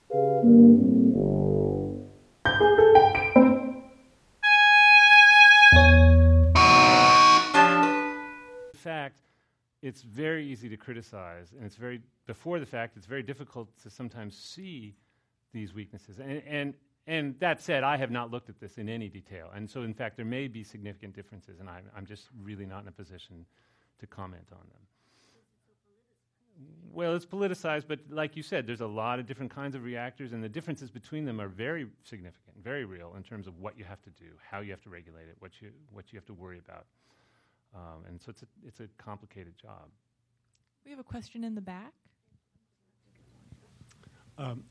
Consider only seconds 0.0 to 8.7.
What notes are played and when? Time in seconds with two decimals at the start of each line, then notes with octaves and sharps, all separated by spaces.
0.10 C#3 G4 G#4 B4 F5
0.42 G2 D3 A#3
0.76 A2 G3 A#3 C4
1.12 G1
2.45 G6
2.60 G#4
2.78 A4
2.95 G5
3.15 D7
3.36 C4
4.44 G#5
5.72 E2 C#5
6.56 D#4 F#4
7.54 F3 D4 G4 C#5 A5
7.83 B4